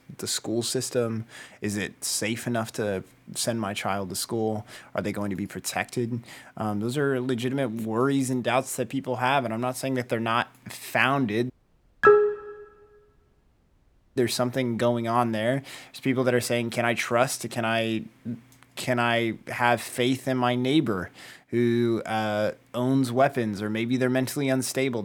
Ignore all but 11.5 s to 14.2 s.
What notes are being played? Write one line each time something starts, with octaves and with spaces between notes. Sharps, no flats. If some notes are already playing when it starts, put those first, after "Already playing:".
G#4 E6 G#6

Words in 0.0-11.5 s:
the school system. Is it safe enough to send my child to school? Are they going to be protected? Um, those are legitimate worries and doubts that people have. And I'm not saying that they're not founded.